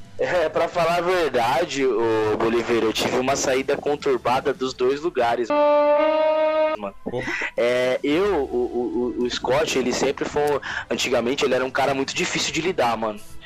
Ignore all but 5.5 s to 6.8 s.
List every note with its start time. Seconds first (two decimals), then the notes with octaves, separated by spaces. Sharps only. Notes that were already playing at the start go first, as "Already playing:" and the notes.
Already playing: D4
5.98 D#4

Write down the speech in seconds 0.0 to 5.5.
é, pra falar a verdade, o Boliveira, eu tive uma saída conturbada dos dois lugares,